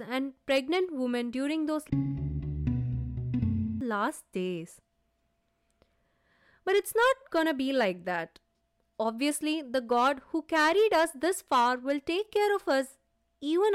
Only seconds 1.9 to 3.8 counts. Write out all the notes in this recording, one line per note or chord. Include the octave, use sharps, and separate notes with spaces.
C#3 C#4
D2
D2
B2 B3
C#2
B2
B3
F#2 A3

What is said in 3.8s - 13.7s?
last days? But it's not gonna be like that. Obviously, the God who carried us this far will take care of us even